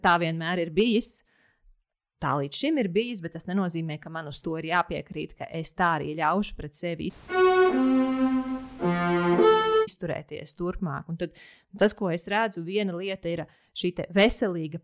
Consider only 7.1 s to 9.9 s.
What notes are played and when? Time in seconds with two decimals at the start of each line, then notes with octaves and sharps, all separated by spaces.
7.32 F#4
7.74 C4
8.83 F3
9.40 A4